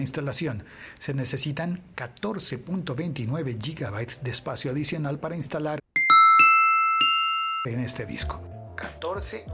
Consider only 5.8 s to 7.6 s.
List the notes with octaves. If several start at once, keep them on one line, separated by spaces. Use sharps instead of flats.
C7
E6
E7
F7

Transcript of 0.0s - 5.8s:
instalación. Se necesitan 14.29 GB de espacio adicional para instalar